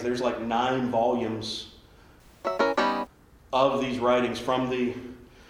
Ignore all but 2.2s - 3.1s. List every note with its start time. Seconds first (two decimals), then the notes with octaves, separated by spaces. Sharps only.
2.45 F#3 E5
2.59 E3 C#4 A#4
2.77 G3 B3 C#4 D#4 G4